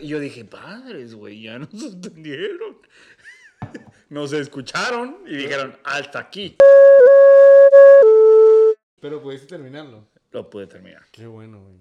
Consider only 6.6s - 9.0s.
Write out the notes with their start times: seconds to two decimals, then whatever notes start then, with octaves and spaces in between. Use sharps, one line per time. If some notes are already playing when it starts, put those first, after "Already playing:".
Already playing: C#5
7.00 B4
7.07 C#5
7.72 C#5
8.03 A4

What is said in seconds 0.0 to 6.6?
Y yo dije, padres, güey, ya nos suspendieron. Nos escucharon y dijeron, hasta aquí.